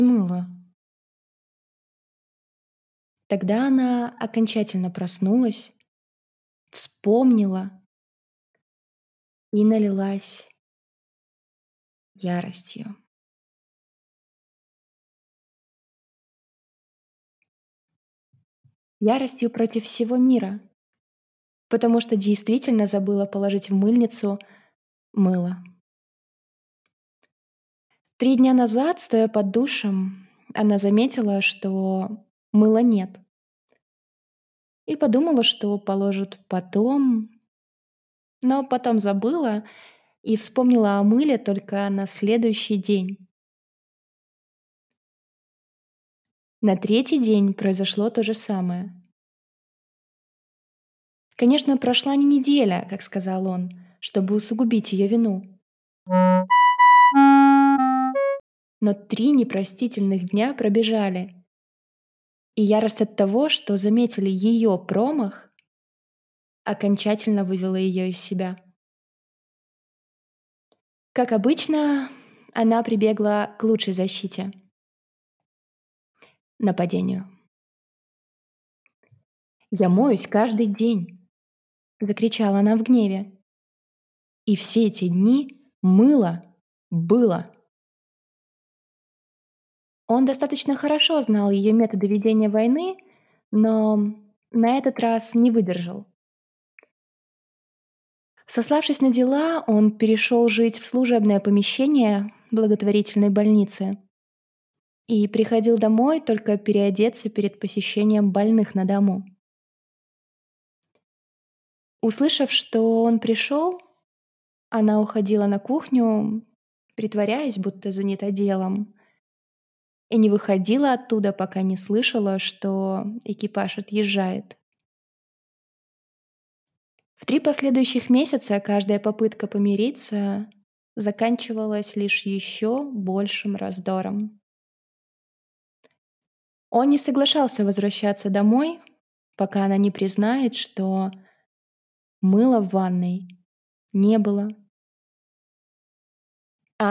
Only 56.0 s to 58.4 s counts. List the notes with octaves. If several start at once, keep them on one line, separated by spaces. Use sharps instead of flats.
F#3
B5
B5
C#4
C4
C#5